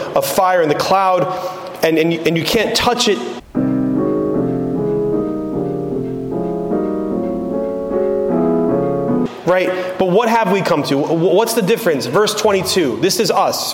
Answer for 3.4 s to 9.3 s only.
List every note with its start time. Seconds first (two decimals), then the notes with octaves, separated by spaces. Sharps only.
3.55 C3 D#3 G3 C4
3.94 D#3 G#3 C#4 F#4
4.34 C3 F3 A3 D4
4.74 C#3 E3 G#3
5.12 G3 A#3 D#4
5.53 C#3 F3 A#3 D4 G4
5.91 C3 F3 A3
6.31 F3 G#3 C#4 E4
6.70 G3 A#3 D#4 F#4
7.10 A2 F#3 A3 C4 F4
7.49 F#3 A3 C#4
7.89 G#3 C#4 F#4
8.28 F3 G#3 B3 E4 G#4
8.68 C#3 F3 A3 C#4
9.08 D3 F3 G#3 B3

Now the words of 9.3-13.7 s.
right? But what have we come to? What's the difference? Verse 22. This is us.